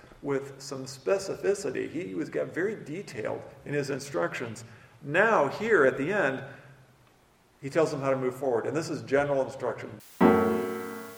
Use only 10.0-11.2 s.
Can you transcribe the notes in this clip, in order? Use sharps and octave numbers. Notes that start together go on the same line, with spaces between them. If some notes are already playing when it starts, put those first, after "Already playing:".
F#2 A2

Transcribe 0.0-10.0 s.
with some specificity. He was got very detailed in his instructions. Now, here at the end, he tells them how to move forward. And this is general instruction.